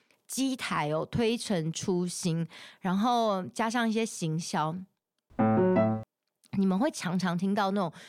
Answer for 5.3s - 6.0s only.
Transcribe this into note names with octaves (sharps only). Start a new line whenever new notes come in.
A2
F#3
A2 E5